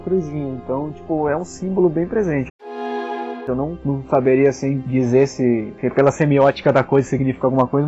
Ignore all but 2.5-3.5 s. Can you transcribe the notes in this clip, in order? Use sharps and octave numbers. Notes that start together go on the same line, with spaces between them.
B3 F4 G#4 G#5